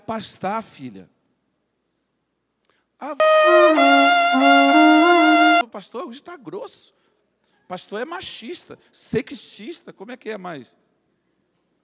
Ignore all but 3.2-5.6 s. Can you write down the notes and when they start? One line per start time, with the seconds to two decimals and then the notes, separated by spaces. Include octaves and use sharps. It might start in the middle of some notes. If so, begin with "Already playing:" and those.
Already playing: D#5
3.44 F4
3.69 D#4
3.76 C#4 F5
4.34 C4
4.40 C#4 F5
4.73 D#4 F5
5.05 F4
5.21 D#4
5.37 D#4